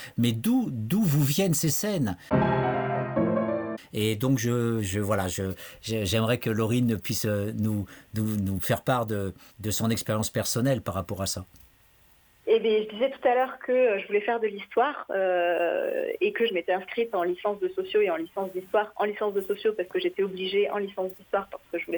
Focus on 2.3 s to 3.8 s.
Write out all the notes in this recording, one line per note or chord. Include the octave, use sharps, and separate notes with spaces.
C#2 C3 F3 G#3 A5
G#5
G#5
F#5
F5
D#5
A2 F3 A#3 C#5
C5
C#5
D5